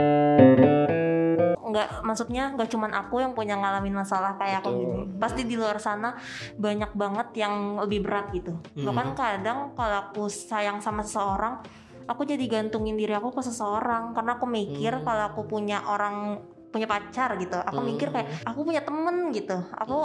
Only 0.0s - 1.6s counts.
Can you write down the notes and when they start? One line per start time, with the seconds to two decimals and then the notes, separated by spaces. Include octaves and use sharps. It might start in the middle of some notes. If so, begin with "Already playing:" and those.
Already playing: D3
0.38 C3
0.57 C3
0.62 D3
0.89 E3
1.38 F3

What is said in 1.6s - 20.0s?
nggak maksudnya nggak cuman aku yang punya ngalamin masalah kayak aku Betul. gini pasti di luar sana banyak banget yang lebih berat gitu Hmm. bahkan kadang kalau aku sayang sama seseorang aku jadi gantungin diri aku ke seseorang karena aku mikir Hmm. kalau aku punya orang punya pacar gitu. Aku mikir kayak aku punya temen gitu. Aku